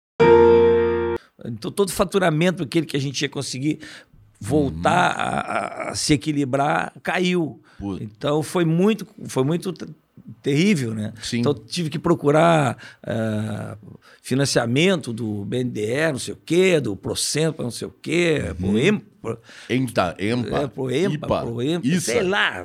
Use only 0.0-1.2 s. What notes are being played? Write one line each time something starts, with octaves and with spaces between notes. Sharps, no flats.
F2 F3 A#3 A#4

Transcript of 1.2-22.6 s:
Então, todo o faturamento aquele que a gente ia conseguir voltar a, a- a se equilibrar caiu. Puta. Então foi muito, foi muito terrível, né? Sim. Então tive que procurar ah, financiamento do BNDE, não sei o quê, do Procento, não sei o quê, pro Em- pro- Enta, Empa, é, pro EMPA, IPA, pro EMPA, sei lá.